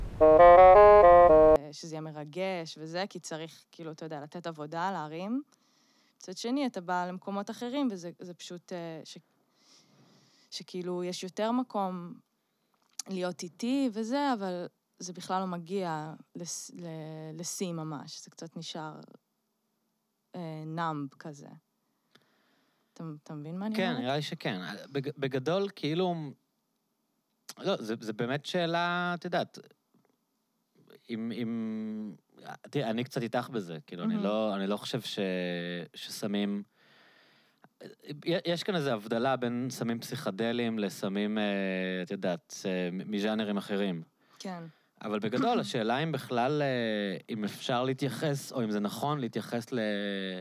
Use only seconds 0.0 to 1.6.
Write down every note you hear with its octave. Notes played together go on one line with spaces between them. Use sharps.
D#3
F3
F#3
G#3
F3
D#3